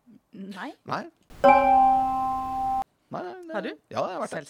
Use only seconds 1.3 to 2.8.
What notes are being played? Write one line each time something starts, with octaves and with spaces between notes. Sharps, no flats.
C4 C#5 G#5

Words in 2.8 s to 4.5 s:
Nei, nei, nei. Har du? Ja, jeg har vært der.